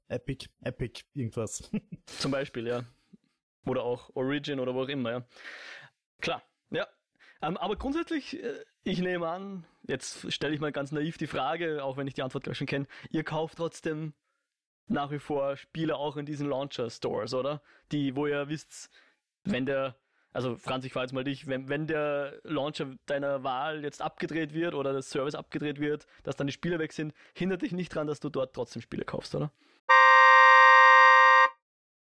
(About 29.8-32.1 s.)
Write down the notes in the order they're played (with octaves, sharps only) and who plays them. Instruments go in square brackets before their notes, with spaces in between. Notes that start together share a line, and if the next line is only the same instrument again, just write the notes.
[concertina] C5 A#5 D6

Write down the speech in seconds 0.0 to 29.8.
Epic, Epic, irgendwas. Zum Beispiel, ja. Oder auch Origin oder wo auch immer, ja. Klar, ja. Ähm, aber grundsätzlich, äh, ich nehme an, jetzt stelle ich mal ganz naiv die Frage, auch wenn ich die Antwort gleich schon kenne, ihr kauft trotzdem nach wie vor Spiele auch in diesen Launcher-Stores, oder? Die, wo ihr wisst, wenn der, also Franz, ich frage jetzt mal dich, wenn, wenn der Launcher deiner Wahl jetzt abgedreht wird oder das Service abgedreht wird, dass dann die Spiele weg sind, hindert dich nicht dran, dass du dort trotzdem Spiele kaufst, oder?